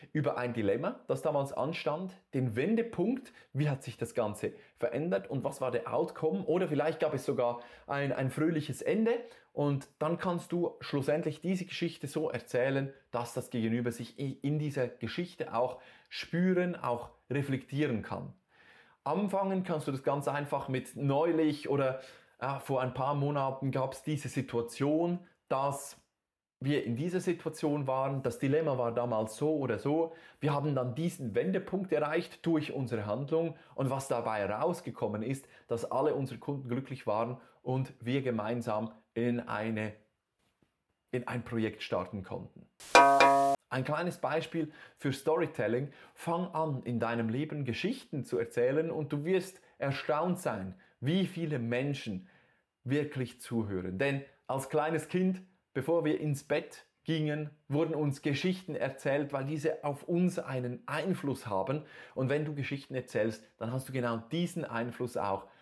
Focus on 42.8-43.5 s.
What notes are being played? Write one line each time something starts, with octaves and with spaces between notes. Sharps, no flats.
C#3
C#3